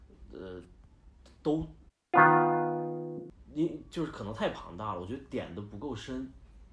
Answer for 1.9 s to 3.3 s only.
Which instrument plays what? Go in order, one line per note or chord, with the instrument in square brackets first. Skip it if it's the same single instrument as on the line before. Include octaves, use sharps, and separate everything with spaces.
[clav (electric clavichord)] D#3 B3 F4